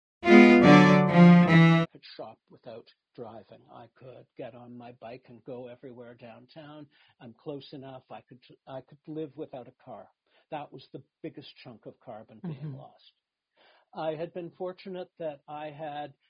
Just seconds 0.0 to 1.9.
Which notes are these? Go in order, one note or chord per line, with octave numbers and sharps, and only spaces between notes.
G#3 B3 F4
D3 F#3 D5
F3
E3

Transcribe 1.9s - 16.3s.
could shop without driving. I could get on my bike and go everywhere downtown. I'm close enough. I could I could live without a car. That was the biggest chunk of carbon being mm-hmm. lost. I had been fortunate that I had